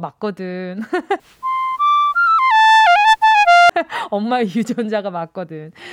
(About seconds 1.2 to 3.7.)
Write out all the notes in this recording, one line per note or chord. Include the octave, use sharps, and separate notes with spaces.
C6
D6
F6
E6
C6
A5
F5
G#5
A5
A5
G#5
F5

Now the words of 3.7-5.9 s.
엄마의 유전자가 맞거든.